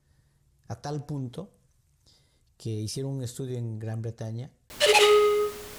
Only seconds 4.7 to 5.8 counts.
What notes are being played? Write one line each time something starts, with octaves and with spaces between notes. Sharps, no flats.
D5
G#4
G#5
G#4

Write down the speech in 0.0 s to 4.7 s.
A tal punto que hicieron un estudio en Gran Bretaña